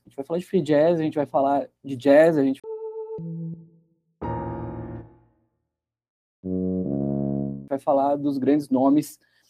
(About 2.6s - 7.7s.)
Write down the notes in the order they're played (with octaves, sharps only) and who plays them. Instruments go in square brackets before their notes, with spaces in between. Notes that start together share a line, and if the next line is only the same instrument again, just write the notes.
[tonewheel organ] A4
E3
[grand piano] A1 D#2 A#2 D#4 A#5
[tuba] F#2
C#2